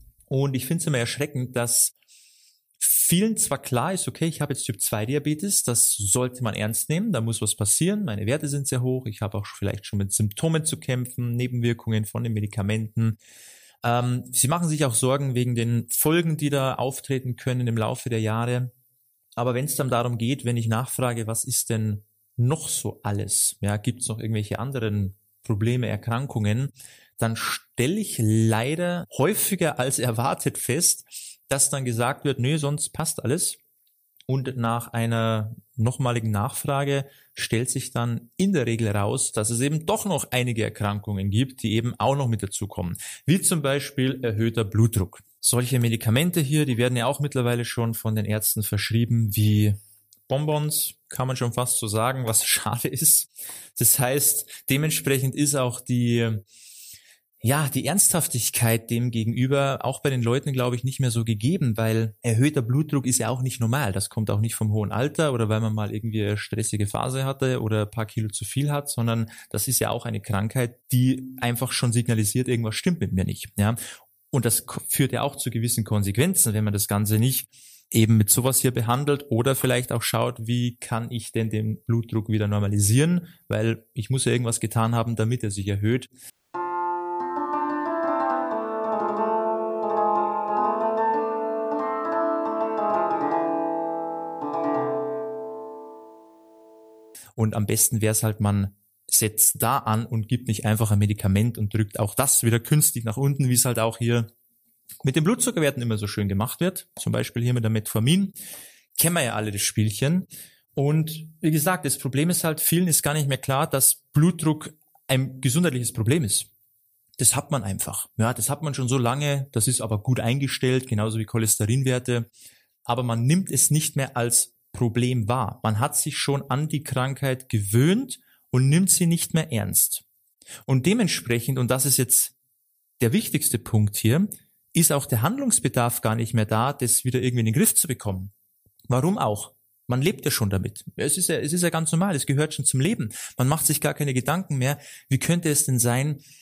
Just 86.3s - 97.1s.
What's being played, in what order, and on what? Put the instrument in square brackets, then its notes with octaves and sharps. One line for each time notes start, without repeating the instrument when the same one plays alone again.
[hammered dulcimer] F3
C4
D4
D4
D4
E4
C4 D4
C4
B3
A3
A3
G#3
F3
G#3
A3
G#3
A3
G#3
F3
G#3
B3
A3
A3
A3
D4
D4
C4
E4
D4
A3
A3
G#3
E3 F3
E3
D3
E3
D3
E3
D3
C3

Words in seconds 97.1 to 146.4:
Und am besten wäre es halt, man setzt da an und gibt nicht einfach ein Medikament und drückt auch das wieder künstlich nach unten, wie es halt auch hier mit den Blutzuckerwerten immer so schön gemacht wird. Zum Beispiel hier mit der Metformin. Kennen wir ja alle das Spielchen. Und wie gesagt, das Problem ist halt, vielen ist gar nicht mehr klar, dass Blutdruck ein gesundheitliches Problem ist das hat man einfach. Ja, das hat man schon so lange, das ist aber gut eingestellt, genauso wie Cholesterinwerte. Aber man nimmt es nicht mehr als Problem wahr. Man hat sich schon an die Krankheit gewöhnt und nimmt sie nicht mehr ernst. Und dementsprechend, und das ist jetzt der wichtigste Punkt hier, ist auch der Handlungsbedarf gar nicht mehr da, das wieder irgendwie in den Griff zu bekommen. Warum auch? Man lebt ja schon damit. Es ist ja, es ist ja ganz normal, es gehört schon zum Leben. Man macht sich gar keine Gedanken mehr, wie könnte es denn sein,